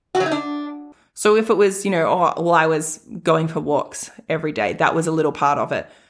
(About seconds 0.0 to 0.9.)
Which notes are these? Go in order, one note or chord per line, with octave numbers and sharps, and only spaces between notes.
F#4
F#3
D#4
D4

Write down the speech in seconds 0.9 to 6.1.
So if it was, you know, oh, well, I was going for walks every day, that was a little part of it